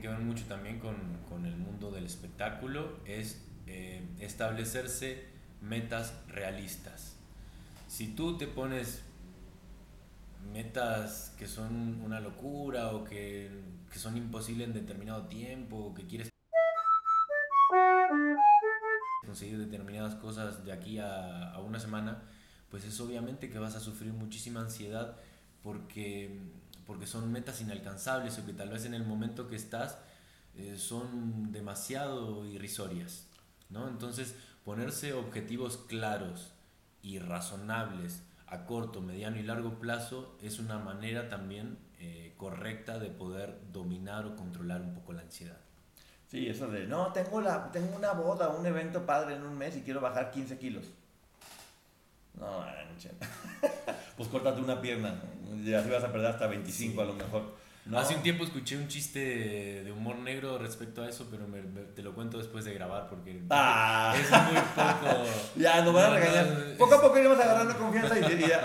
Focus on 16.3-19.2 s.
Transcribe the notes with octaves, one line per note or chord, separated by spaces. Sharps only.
E5
E6
E6
D5
C#6
F#4
D4
G#5
A4
A4
C6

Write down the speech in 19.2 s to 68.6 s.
conseguir determinadas cosas de aquí a, a, una semana, pues es obviamente que vas a sufrir muchísima ansiedad porque, porque son metas inalcanzables o que tal vez en el momento que estás eh, son demasiado irrisorias. ¿no? Entonces, ponerse objetivos claros y razonables a corto, mediano y largo plazo es una manera también eh, correcta de poder dominar o controlar un poco la ansiedad. Sí, eso de, no, tengo, la, tengo una boda, un evento padre en un mes y quiero bajar 15 kilos. No, manches. pues córtate una pierna y así vas a perder hasta 25 sí. a lo mejor. No. Hace un tiempo escuché un chiste de humor negro respecto a eso, pero me, me, te lo cuento después de grabar porque ah. es muy poco. ya, nos van a regañar. No, poco a poco iremos agarrando confianza y, y,